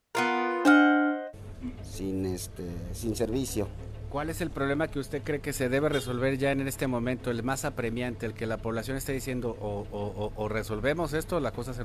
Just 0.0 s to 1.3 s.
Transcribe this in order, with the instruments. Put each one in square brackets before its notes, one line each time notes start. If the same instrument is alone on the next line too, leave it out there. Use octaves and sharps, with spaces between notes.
[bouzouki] B3 F4 A#4
[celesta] D4 F6 [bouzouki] C5 D#5 F#5